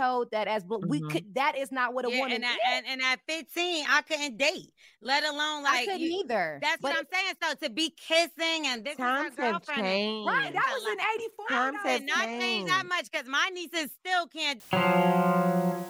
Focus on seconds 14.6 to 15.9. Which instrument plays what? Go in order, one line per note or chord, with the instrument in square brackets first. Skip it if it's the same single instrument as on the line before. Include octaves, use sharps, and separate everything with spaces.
[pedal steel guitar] F3 F#3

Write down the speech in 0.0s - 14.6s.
told that as we Mhm. could that is not what a Yeah, woman and, is. at, and, and at 15, I couldn't date, let alone I like couldn't you- either. That's But what I'm saying. So to be kissing and this Times is her have girlfriend. and- changed. Right, that was Like, in '84. times though. have Did not change that much because my nieces still can't.